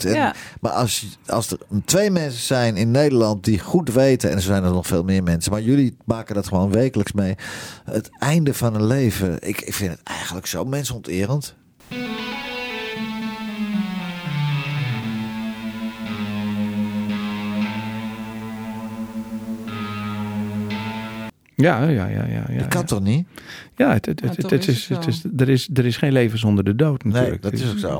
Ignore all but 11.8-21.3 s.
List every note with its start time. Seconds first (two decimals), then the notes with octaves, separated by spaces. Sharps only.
11.92 B3
12.06 A3
12.18 B3
12.32 C#4
12.45 B3
12.70 A3
12.96 A3
13.22 A3
13.48 G#3
13.73 F#3
13.99 F3
14.25 D3
14.51 C#3
14.65 D3
14.77 B2
14.90 A2
15.03 A2
16.06 G#2
17.09 G#2
17.61 A2
19.67 G#2
20.70 A2